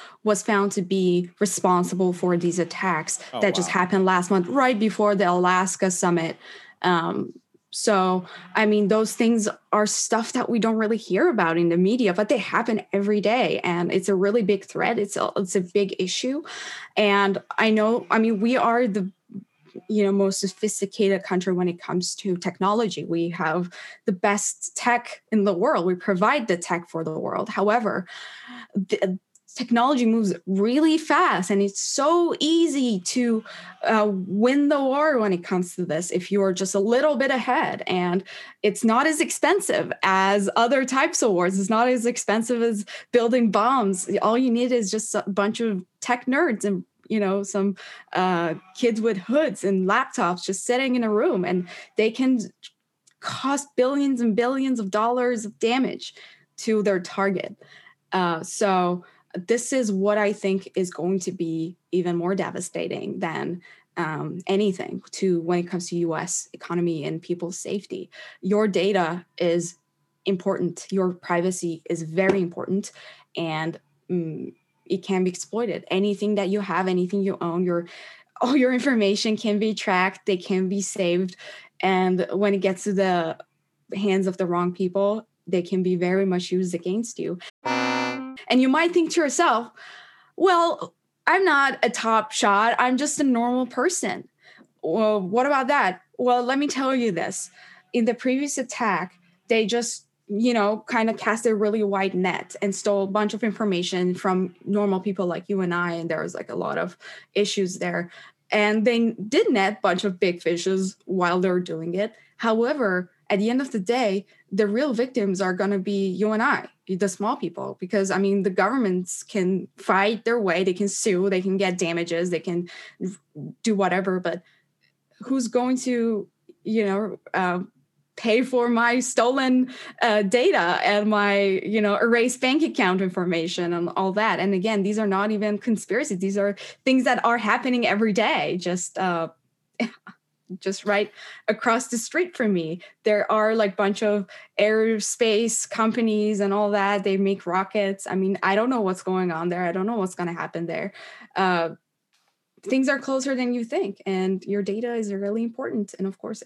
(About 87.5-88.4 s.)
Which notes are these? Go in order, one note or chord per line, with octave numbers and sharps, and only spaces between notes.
B2 C4 D4 A#5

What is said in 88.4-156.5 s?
And you might think to yourself well, I'm not a top shot. I'm just a normal person. Well, what about that? Well, let me tell you this. In the previous attack, they just, you know, kind of cast a really wide net and stole a bunch of information from normal people like you and I. And there was like a lot of issues there. And they did net a bunch of big fishes while they were doing it. However, at the end of the day, the real victims are going to be you and I, the small people, because I mean, the governments can fight their way, they can sue, they can get damages, they can do whatever, but who's going to, you know, uh, pay for my stolen uh, data and my you know erased bank account information and all that? And again these are not even conspiracies these are things that are happening every day just uh, just right across the street from me. There are like bunch of aerospace companies and all that. They make rockets. I mean i don't know what's going on there. I don't know what's going to happen there. Uh, things are closer than you think and your data is really important and of course